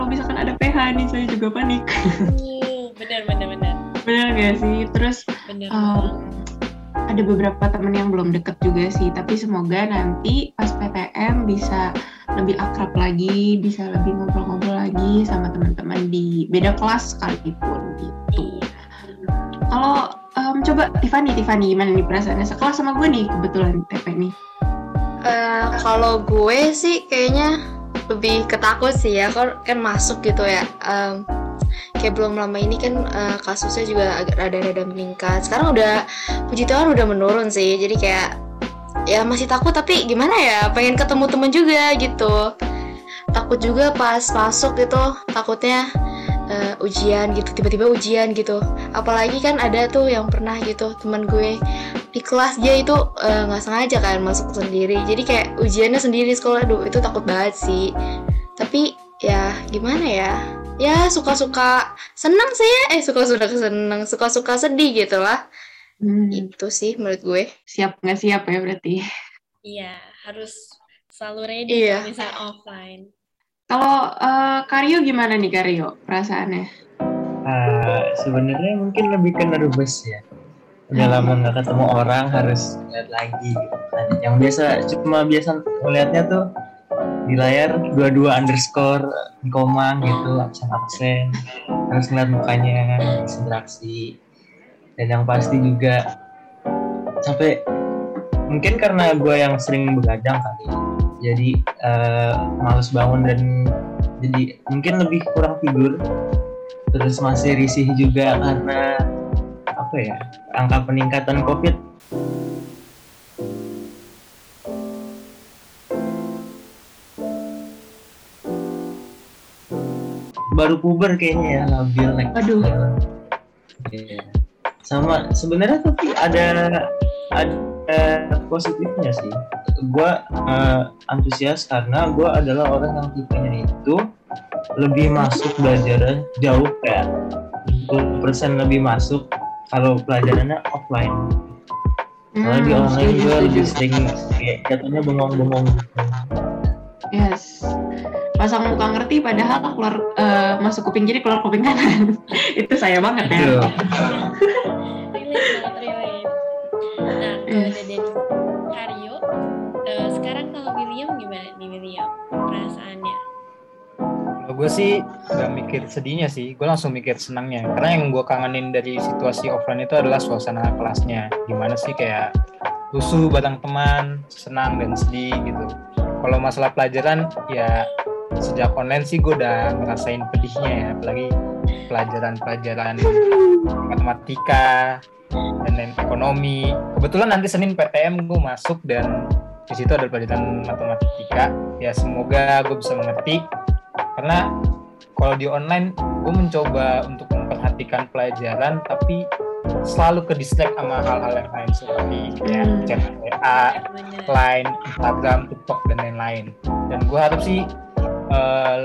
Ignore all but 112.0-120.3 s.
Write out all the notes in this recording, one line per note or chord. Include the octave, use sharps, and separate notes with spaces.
C3 E3 B3 D4 F4
A2 G3 D4 F4 B4
A3 C4 G4 D5
E3 A3 C4 F4 C5
A3 D4 A4 C5 E5
F3 B3 D4 G4
C3 F3 B3 D4 A4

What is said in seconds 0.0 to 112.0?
misalkan ada PH nih saya juga panik. Benar benar benar benar gak sih terus bener, um, ada beberapa temen yang belum deket juga sih tapi semoga nanti pas PTM bisa lebih akrab lagi, bisa lebih ngobrol-ngobrol lagi sama teman-teman di beda kelas sekalipun gitu. Kalau um, coba Tiffany, Tiffany gimana nih perasaannya sekelas sama gue nih kebetulan TP nih? Uh, kalau gue sih kayaknya lebih ketakut sih ya, kan, kan masuk gitu ya. Um, kayak belum lama ini kan uh, kasusnya juga agak rada-rada meningkat. Sekarang udah puji Tuhan udah menurun sih. Jadi kayak ya masih takut tapi gimana ya pengen ketemu temen juga gitu takut juga pas masuk gitu takutnya uh, ujian gitu tiba-tiba ujian gitu apalagi kan ada tuh yang pernah gitu teman gue di kelas dia itu eh, nggak uh, sengaja kan masuk sendiri jadi kayak ujiannya sendiri sekolah aduh itu takut banget sih tapi ya gimana ya ya suka-suka senang sih ya eh suka-suka senang suka-suka sedih gitu lah Hmm. Itu sih menurut gue. Siap nggak siap ya berarti? Iya, harus selalu ready iya. kalau misalnya offline. Kalau uh, Karyo gimana nih Karyo perasaannya? Uh, Sebenarnya mungkin lebih ke nervous ya. Udah hmm. lama nggak ketemu orang harus lihat lagi. Gitu. Yang biasa cuma biasa melihatnya tuh di layar dua-dua underscore koma gitu absen absen. Harus ngeliat mukanya interaksi dan yang pasti juga sampai mungkin karena gue yang sering begadang kali jadi eh, males bangun dan jadi mungkin lebih kurang tidur. Terus masih risih juga karena apa ya angka peningkatan covid